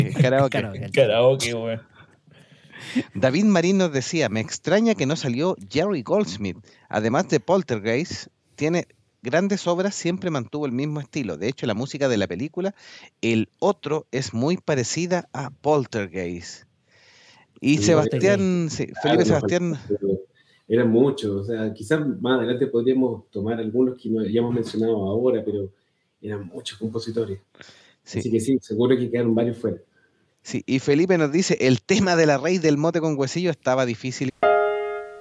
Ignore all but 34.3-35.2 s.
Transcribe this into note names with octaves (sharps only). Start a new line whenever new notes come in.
G#4 D#5 F5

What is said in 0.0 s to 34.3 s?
en karaoke. Karaoke. Karaoke, weón. David Marín nos decía, me extraña que no salió Jerry Goldsmith. Además de Poltergeist, tiene grandes obras, siempre mantuvo el mismo estilo. De hecho, la música de la película, el otro, es muy parecida a Poltergeist. Y Sí, Sebastián, sí, Felipe Claro, Sebastián, Eran muchos, o sea, quizás más adelante podríamos tomar algunos que no hayamos mencionado ahora, pero eran muchos compositores. Así sí, que sí, seguro que quedaron varios fuera. Sí. Y Felipe nos dice, el tema de la raíz del mote con huesillo estaba difícil